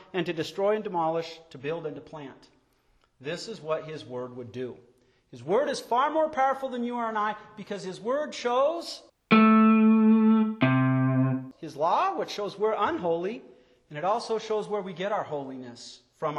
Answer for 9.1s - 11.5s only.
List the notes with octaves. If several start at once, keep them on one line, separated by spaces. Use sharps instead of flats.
A3
C3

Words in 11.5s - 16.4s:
his law, which shows we're unholy, and it also shows where we get our holiness from